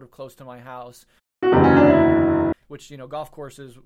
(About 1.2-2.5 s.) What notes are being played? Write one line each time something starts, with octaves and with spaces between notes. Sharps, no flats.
F#4
F#1 E2 D3 F#3 G4
C#4
D4
E4